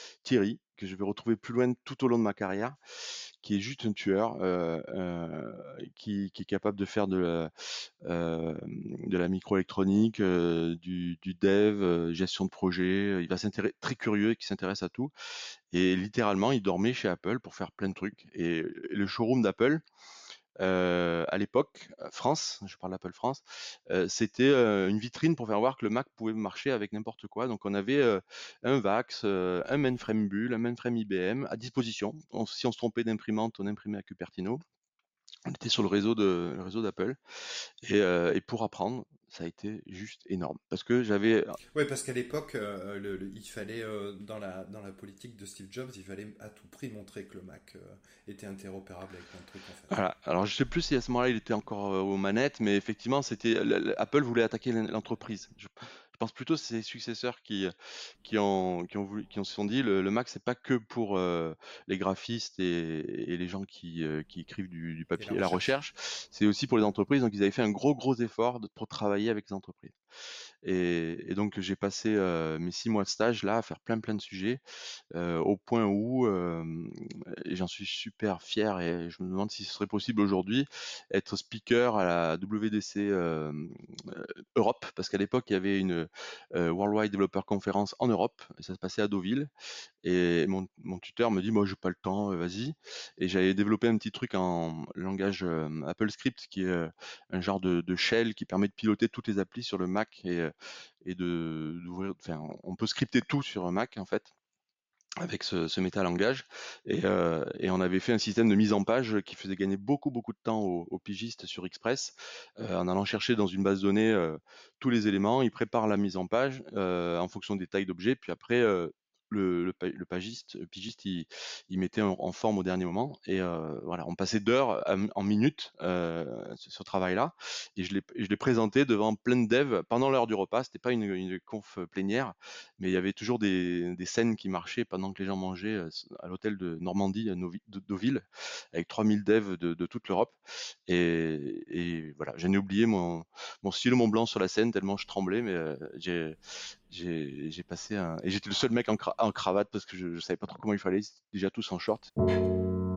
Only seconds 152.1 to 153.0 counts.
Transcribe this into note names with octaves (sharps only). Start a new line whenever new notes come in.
F#2 F#3 A3